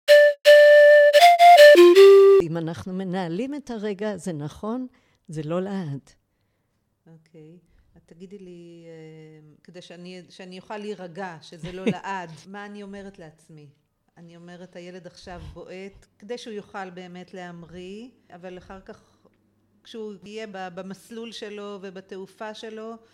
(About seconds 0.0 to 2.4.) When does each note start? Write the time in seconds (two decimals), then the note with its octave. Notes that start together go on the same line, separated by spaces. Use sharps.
0.08 D5
0.46 D5
1.13 D5
1.20 F5
1.39 F5
1.57 D5
1.76 F4
1.95 G4